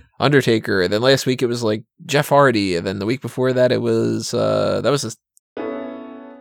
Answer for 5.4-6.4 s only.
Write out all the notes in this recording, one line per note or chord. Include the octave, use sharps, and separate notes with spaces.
B3 C#4 E4 A4